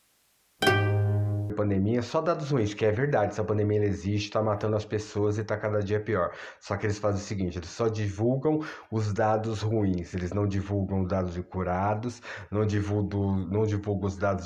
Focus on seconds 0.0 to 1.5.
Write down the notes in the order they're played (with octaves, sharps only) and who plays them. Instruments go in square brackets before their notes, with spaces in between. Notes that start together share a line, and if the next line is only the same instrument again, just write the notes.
[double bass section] G#2 [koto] G4 G5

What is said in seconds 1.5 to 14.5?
a pandemia, só dados ruins, que é verdade, essa pandemia existe, está matando as pessoas e está cada dia pior. Só que eles fazem o seguinte, eles só divulgam os dados ruins, eles não divulgam os dados de curados, não divulgam, não divulgam os dados